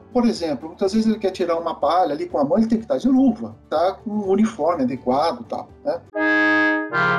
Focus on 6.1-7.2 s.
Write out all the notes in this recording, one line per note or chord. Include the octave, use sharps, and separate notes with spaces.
D#4 G#4
A#2 C#3 F3 E4 F4 G4